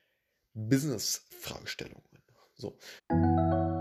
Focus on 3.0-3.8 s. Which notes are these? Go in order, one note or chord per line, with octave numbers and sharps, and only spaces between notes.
F#2 E3 B3 E4 G#5
F#5
E5
C#5 F#5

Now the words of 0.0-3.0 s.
Business-Fragestellungen. So.